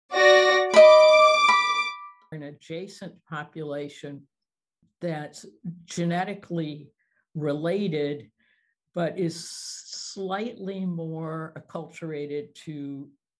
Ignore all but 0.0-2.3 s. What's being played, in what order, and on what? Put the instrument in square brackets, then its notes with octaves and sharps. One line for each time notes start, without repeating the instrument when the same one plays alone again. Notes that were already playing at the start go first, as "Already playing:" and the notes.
[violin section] F#4 D5 A#6
[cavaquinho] D#5 B5 [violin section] D6
[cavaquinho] B5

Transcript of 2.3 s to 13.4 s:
an adjacent population that's genetically related but is slightly more acculturated to